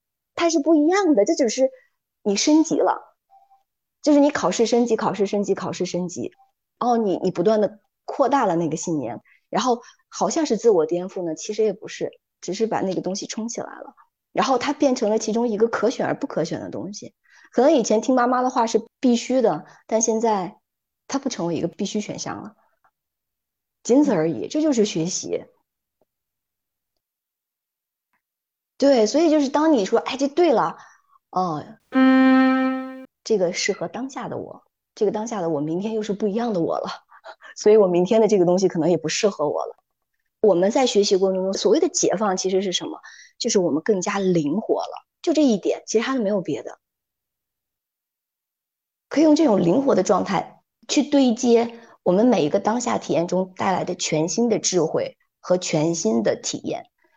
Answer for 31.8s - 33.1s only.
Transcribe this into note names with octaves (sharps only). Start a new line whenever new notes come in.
C4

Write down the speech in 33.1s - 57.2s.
这个适合当下的我。这个当下的我，明天又是不一样的我了，所以我明天的这个东西可能也不适合我了。我们在学习过程中，所谓的解放其实是什么？就是我们更加灵活了，就这一点，其他的没有别的。可以用这种灵活的状态去对接我们每一个当下体验中带来的全新的智慧和全新的体验，